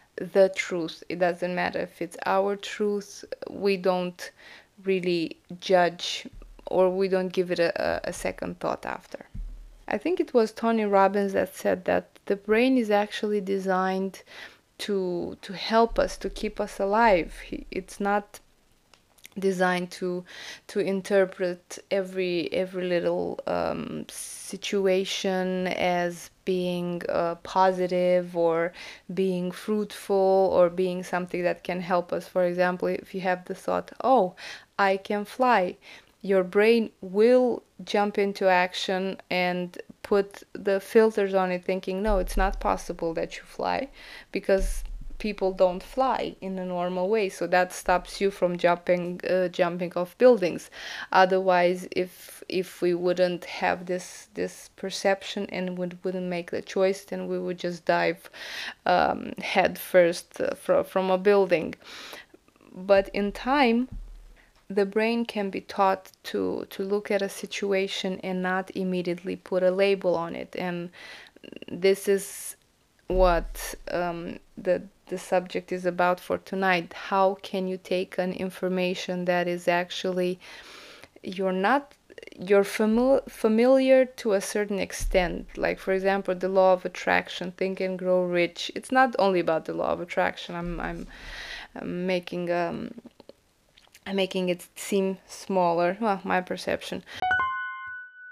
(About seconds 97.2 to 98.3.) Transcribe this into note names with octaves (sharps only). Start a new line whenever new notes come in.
F#5
F#6
C6